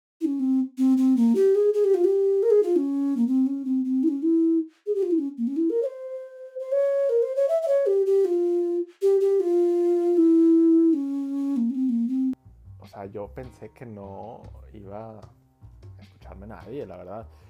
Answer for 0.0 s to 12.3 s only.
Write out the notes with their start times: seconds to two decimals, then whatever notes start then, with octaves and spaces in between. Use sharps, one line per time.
0.21 E4
0.25 C#4
0.40 C4
0.78 C4
0.97 C4
1.17 A#3
1.35 G4
1.55 G#4
1.74 G#4
1.84 G4
1.94 F4
2.04 G4
2.43 A#4
2.50 G#4
2.63 F4
2.76 C#4
3.17 A#3
3.27 C4
3.46 C#4
3.65 C4
3.85 C4
4.03 E4
4.08 C#4
4.23 E4
4.87 G#4
4.95 G4
5.03 F4
5.11 E4
5.18 C#4
5.38 A#3
5.47 C#4
5.56 E4
5.70 A#4
5.83 C#5
5.86 C5
6.59 C5
6.72 C#5
7.09 A#4
7.22 C5
7.36 C#5
7.48 E5
7.62 E5
7.68 C#5
7.86 G4
8.06 G4
8.25 F4
9.02 G4
9.21 G4
9.40 F4
10.17 E4
10.93 C#4
11.57 A#3
11.70 C#4
11.75 C4
11.89 A#3
12.08 C4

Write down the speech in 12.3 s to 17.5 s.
o sea, yo pensé que no iba a escucharme nadie, la verdad.